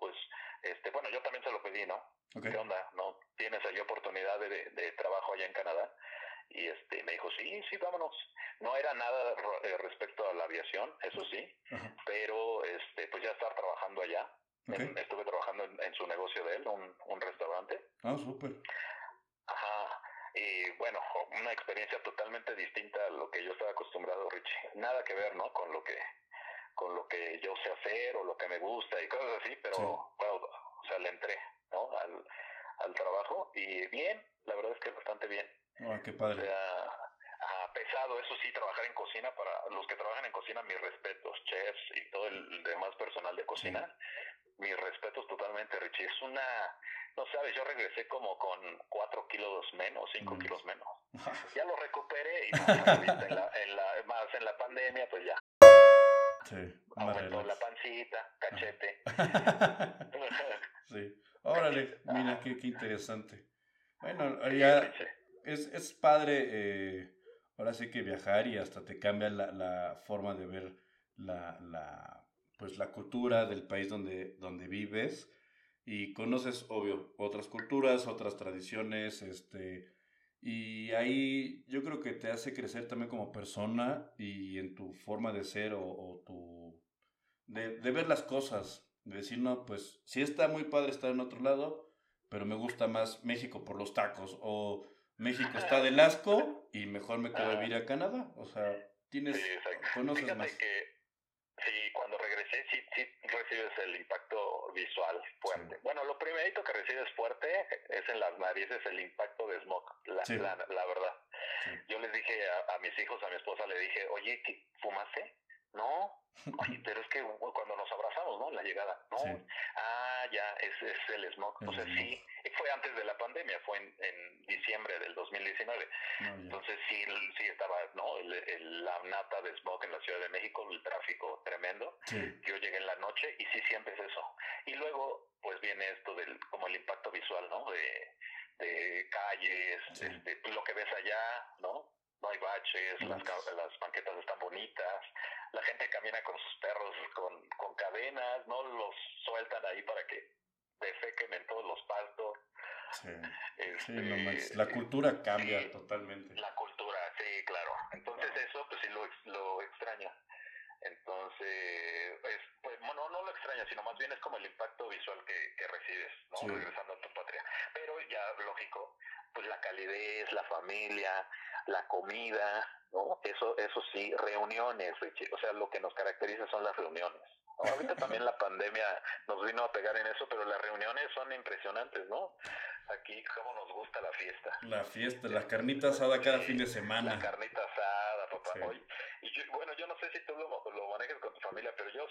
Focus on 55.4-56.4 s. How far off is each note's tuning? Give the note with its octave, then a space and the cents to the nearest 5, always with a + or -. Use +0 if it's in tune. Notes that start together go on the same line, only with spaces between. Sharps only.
C#5 +0 E5 +0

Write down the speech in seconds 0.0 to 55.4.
pues, este, bueno, yo también se lo pedí, ¿no? ¿Qué onda? ¿No tienes ahí oportunidad de, de trabajo allá en Canadá? y este me dijo sí sí vámonos no era nada eh, respecto a la aviación eso sí pero este pues ya estaba trabajando allá. Estuve trabajando en, su negocio de él un, un restaurante. Ah súper. Ajá. Y bueno una experiencia totalmente distinta a lo que yo estaba acostumbrado Richie nada que ver no con lo que con lo que yo sé hacer o lo que me gusta y cosas así pero bueno, o sea le entré no al, al trabajo y bien la verdad es que bastante bien. Ah, qué padre. O sea, ah, pesado, eso sí, trabajar en cocina, para los que trabajan en cocina, mis respetos, chefs y todo el demás personal de cocina, mis respetos totalmente, Richie. Es una, no sabes, yo regresé como con cuatro kilos menos, cinco kilos menos. ya lo recuperé y más en, la, en la, más en la pandemia, pues ya.